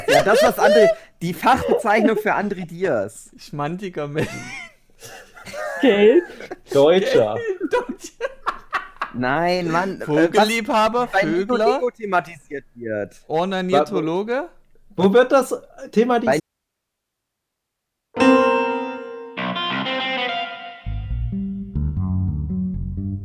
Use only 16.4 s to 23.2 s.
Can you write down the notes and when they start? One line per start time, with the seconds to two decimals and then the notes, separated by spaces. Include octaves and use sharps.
18.17 B3 C4 A#4
19.38 B1
19.56 F4
19.70 C2
19.86 C4
20.00 C4
20.18 B3
20.29 F5
20.86 G#1
21.10 A#1
21.32 G3
21.75 D2
21.97 F#2
22.27 D2
22.50 F#3
22.74 F1
22.97 G2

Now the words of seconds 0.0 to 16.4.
Ja, das was André, die Fachbezeichnung für André Diaz. schmantiger Mensch. Gelb. Deutscher. Nein, Mann. äh, Vogelliebhaber, was bei Vögler, Nego thematisiert wird. Ornitologe. Wo wird das Bei thematisiert?